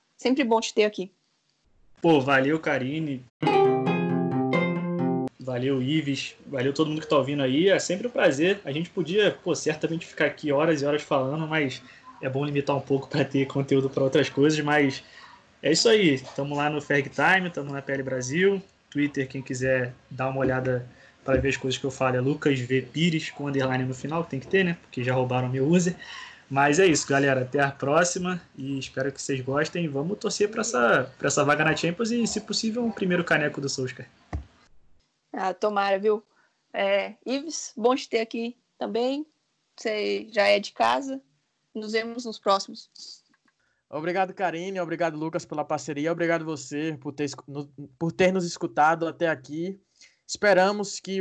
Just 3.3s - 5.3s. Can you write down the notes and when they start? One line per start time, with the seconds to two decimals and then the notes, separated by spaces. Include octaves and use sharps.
3.43 D#3 G#4
3.53 G4
3.64 C3
3.86 F3 G#4
4.09 C3
4.31 C3
4.53 F3 C5
4.76 F3
4.99 C3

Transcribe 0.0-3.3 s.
Sempre bom te ter aqui. Pô, valeu, Karine,